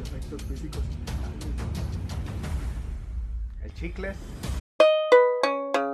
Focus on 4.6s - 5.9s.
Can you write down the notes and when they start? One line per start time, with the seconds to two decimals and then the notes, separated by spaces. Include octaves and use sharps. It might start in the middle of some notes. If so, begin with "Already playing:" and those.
4.80 D#5
5.12 B4
5.43 C#4
5.74 C#3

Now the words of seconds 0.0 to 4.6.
defectos físicos y mentales, El chicles.